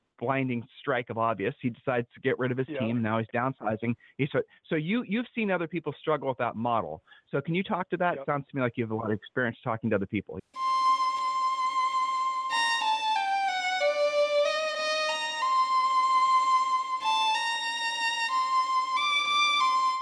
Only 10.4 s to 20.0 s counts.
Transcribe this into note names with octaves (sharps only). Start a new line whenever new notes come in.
C6
C6
A#5
A5
G5
F#5
D5
D#5
D#5
A#5
C6
A5
A#5
C6
D6
D6
C6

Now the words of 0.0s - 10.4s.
blinding strike of obvious. He decides to get rid of his Yeah. team. Now he's downsizing. He's so, so you you've seen other people struggle with that model. So can you talk to that? Yep. It sounds to me like you have a lot of experience talking to other people.